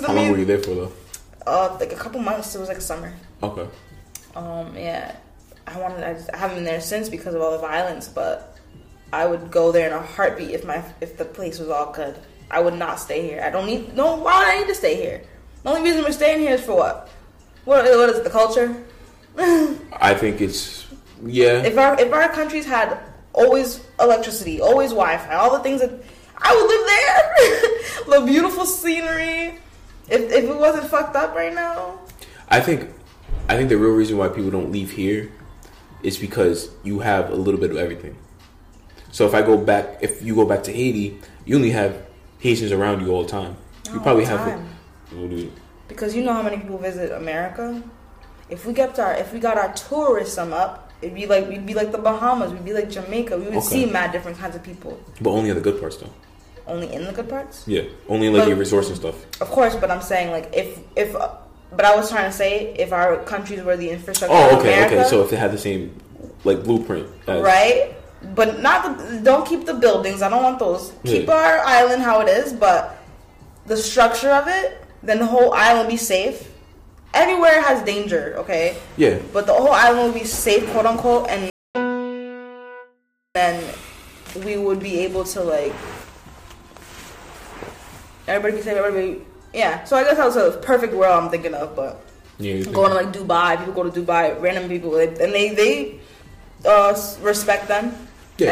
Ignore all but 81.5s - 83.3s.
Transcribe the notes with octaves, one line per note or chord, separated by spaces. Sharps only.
B3 B4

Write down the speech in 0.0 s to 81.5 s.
amazing. how long were you there for though? Uh, like a couple months. It was like a summer. Okay, Um, yeah, I wanted. I, just, I haven't been there since because of all the violence, but I would go there in a heartbeat if my if the place was all good. I would not stay here. I don't need no. Why would I need to stay here? The only reason we're staying here is for what? What, what is it, the culture? I think it's yeah. If our if our countries had always electricity, always Wi-Fi, all the things that I would live there. the beautiful scenery. If if it wasn't fucked up right now, I think I think the real reason why people don't leave here is because you have a little bit of everything. So if I go back, if you go back to Haiti, you only have Haitians around you all the time. You probably have. do you- because you know how many people visit America. If we kept our if we got our tourism up, it'd be like we'd be like the Bahamas, we'd be like Jamaica. We would Okay. see mad different kinds of people. But only in the good parts, though. Only in the good parts, Yeah, only like But- your resorts and stuff. of course. But I'm saying like if if. But I was trying to say if our countries were the infrastructure Oh, okay, America, okay. So if they had the same like blueprint, as, right? But not the, don't keep the buildings. I don't want those. Keep Yeah. our island how it is, but the structure of it, then the whole island be safe. Everywhere has danger, okay? Yeah, But the whole island would be safe, quote unquote, and